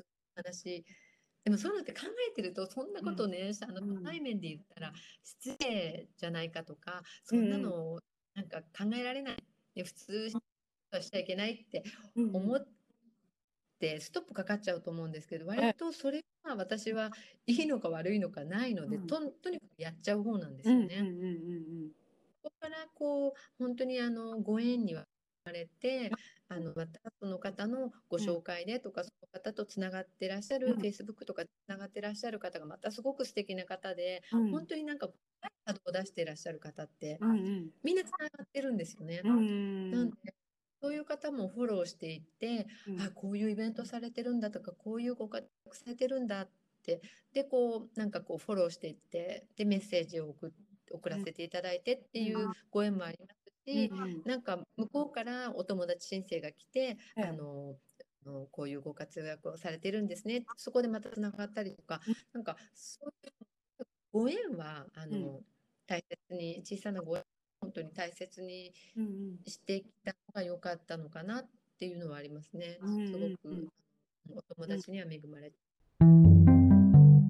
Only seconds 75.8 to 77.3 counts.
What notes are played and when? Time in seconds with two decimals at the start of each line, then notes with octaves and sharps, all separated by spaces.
76.01 E3
76.24 F#2
76.47 C4
76.71 G3
76.94 D3